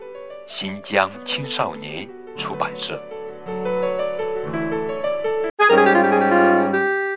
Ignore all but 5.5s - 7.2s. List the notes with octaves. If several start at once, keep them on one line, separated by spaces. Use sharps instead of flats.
G#4
G#2 G3 C#4 A#4
G#4
G4
F4
G4
G#4
G4
F4
G4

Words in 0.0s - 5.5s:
新疆青少年出版社。